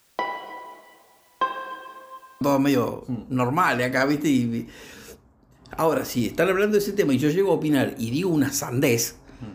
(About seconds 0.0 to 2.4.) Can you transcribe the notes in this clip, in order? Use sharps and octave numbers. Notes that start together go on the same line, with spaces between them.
B5
C5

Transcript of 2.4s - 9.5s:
todos medio normales acá, ¿viste? Y, ahora, si están hablando de ese tema y yo llego a opinar y digo una sandez,